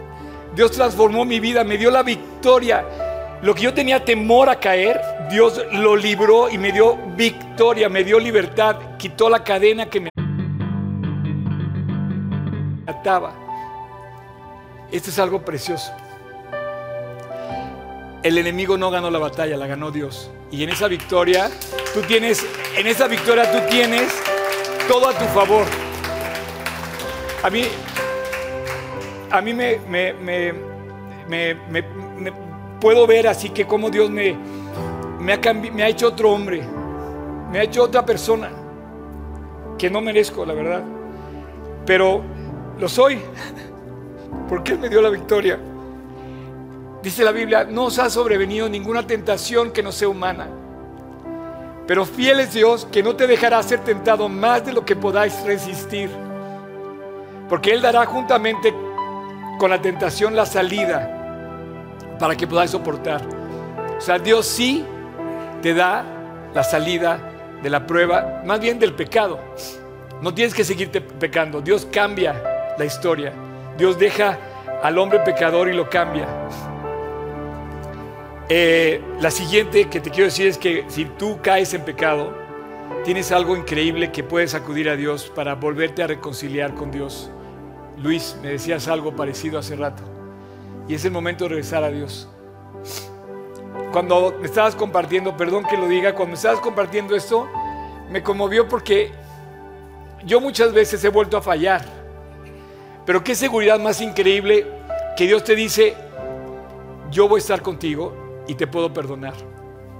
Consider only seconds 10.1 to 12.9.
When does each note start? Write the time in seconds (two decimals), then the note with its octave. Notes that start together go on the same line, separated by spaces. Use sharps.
10.17 G2 D3 F3
10.39 F#3
10.60 G2 D3 F3
11.03 D3 F3
11.07 G2
11.24 D#3
11.46 G2 D#3
11.50 D3
11.60 F3
11.75 F#3
11.89 G2 F3
11.92 D3
12.10 F#3
12.31 G2 D3 G3
12.47 G3
12.53 G#3